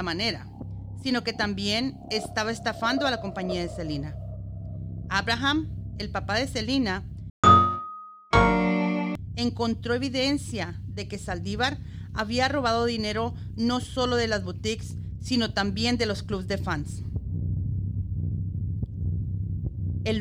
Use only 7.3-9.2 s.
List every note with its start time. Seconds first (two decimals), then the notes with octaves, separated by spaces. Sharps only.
7.44 F#2 A#2 D#6
8.33 G#1 F#3 A#3 D4 C#6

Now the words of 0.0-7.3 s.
manera, sino que también estaba estafando a la compañía de Selena. Abraham, el papá de Selena,